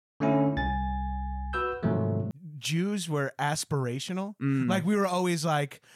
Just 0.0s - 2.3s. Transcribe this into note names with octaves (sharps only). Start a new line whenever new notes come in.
D3 A3 C#4 E4
C2 G#5 A6
F#4 B4 E6 G6
G#2 C3 D#3 F3 F#3 A3